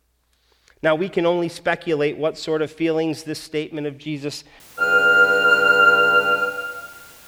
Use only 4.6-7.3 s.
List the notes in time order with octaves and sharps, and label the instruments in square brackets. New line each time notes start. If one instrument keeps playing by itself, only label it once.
[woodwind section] C#2 G2 B4 F6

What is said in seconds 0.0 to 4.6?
Now, we can only speculate what sort of feelings this statement of Jesus